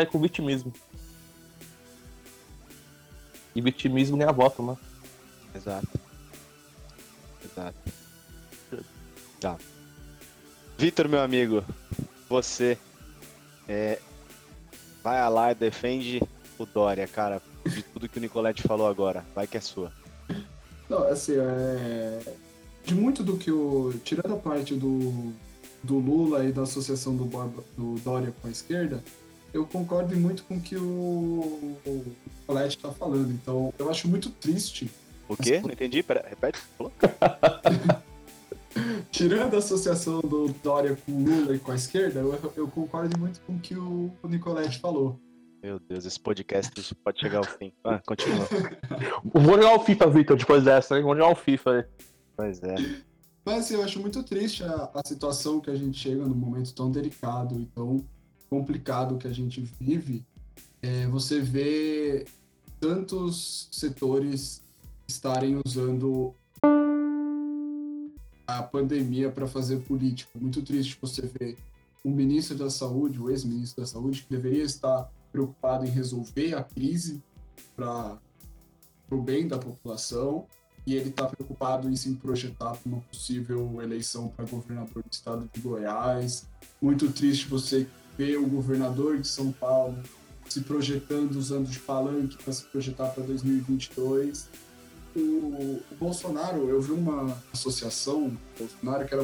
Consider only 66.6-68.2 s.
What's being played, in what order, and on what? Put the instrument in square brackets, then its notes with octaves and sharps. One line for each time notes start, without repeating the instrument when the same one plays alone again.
[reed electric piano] D4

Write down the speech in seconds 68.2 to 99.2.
a pandemia para fazer política. Muito triste você ver o ministro da Saúde, o ex-ministro da Saúde, que deveria estar preocupado em resolver a crise para o bem da população e ele está preocupado em se projetar para uma possível eleição para governador do estado de Goiás. Muito triste você ver o governador de São Paulo se projetando usando de palanque para se projetar para 2022. O, o, Bolsonaro, eu vi uma associação Bolsonaro que era